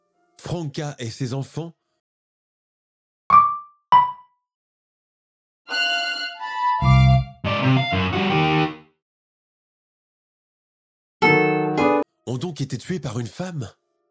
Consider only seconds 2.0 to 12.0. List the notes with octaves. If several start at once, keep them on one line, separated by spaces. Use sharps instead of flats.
C#6 D6
B5
F5 F6 F#6
A5 B5
C2 F5 D6
G#2 D5
C3
F5
F#2
G3 F#4
D#3 G4
D#3 F#3 A4
B3 D4 G#4 A4